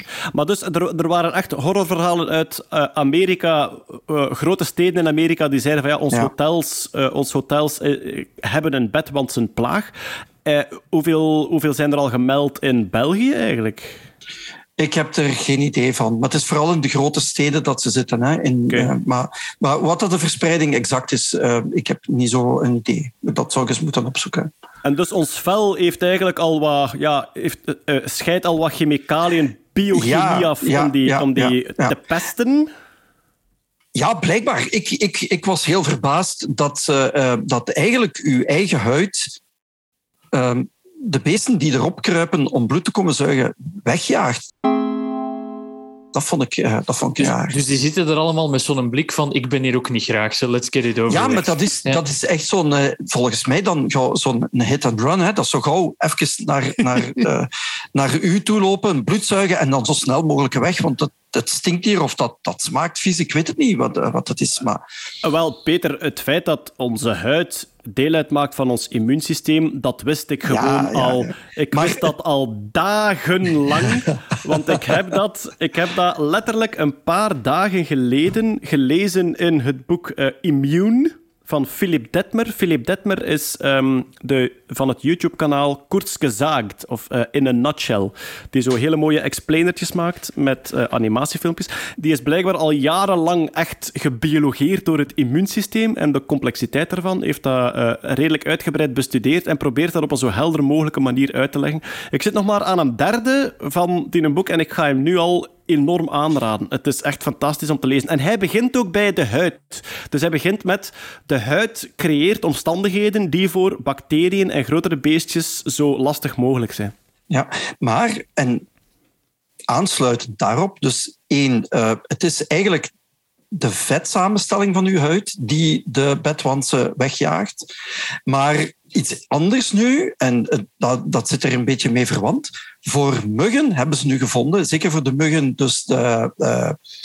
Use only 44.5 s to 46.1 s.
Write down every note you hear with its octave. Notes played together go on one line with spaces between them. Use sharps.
A3 C4 G#4 E5 G5 C6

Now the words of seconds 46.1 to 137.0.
Dat vond ik, eh, dat vond ik Dus, raar. dus die zitten er allemaal met zo'n blik van ik ben hier ook niet graag, so let's get it over Ja, maar dat is, Ja. dat is echt zo'n, eh, volgens mij dan zo'n hit and run. Hè. Dat is zo gauw even naar, naar, eh, naar u toe lopen, bloed zuigen en dan zo snel mogelijk weg. Want het, het stinkt hier of dat, dat smaakt vies. Ik weet het niet wat, eh, wat het is. Maar Eh, Wel, Peter, het feit dat onze huid deel uitmaakt van ons immuunsysteem, dat wist ik gewoon Ja, ja, al. Ik Maar- wist dat al dagenlang. Want ik heb, dat, ik heb dat letterlijk een paar dagen geleden gelezen in het boek eh, Immune van Philip Detmer. Philip Detmer is ehm, de, van het YouTube-kanaal Kurz Gezaagd, of eh, In a Nutshell. Die zo hele mooie explainertjes maakt met eh, animatiefilmpjes. Die is blijkbaar al jarenlang echt gebiologeerd door het immuunsysteem en de complexiteit daarvan. Heeft dat eh, redelijk uitgebreid bestudeerd en probeert dat op een zo helder mogelijke manier uit te leggen. Ik zit nog maar aan een derde van die boek en ik ga hem nu al enorm aanraden. Het is echt fantastisch om te lezen. En hij begint ook bij de huid. Dus hij begint met de huid creëert omstandigheden die voor bacteriën en grotere beestjes zo lastig mogelijk zijn. Ja, maar, en aansluitend daarop, dus één, uh, het is eigenlijk de vetsamenstelling van uw huid die de bedwansen wegjaagt. Maar iets anders nu, en dat, dat zit er een beetje mee verwant. Voor muggen hebben ze nu gevonden, zeker voor de muggen, dus de, uh,